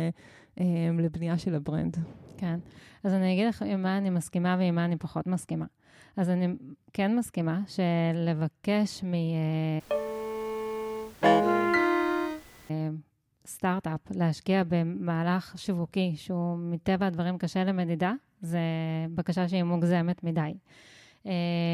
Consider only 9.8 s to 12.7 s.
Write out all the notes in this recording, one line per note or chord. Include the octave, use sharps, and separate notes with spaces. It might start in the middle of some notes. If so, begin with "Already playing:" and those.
A3 D5
E3 G#3 C#5 F5 A6
A#2 F4
D#4 F6 B6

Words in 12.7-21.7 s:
מסטארט-אפ להשקיע במהלך שיווקי שהוא מטבע הדברים קשה למדידה, זה בקשה שהיא מוגזמת מדי. אמ,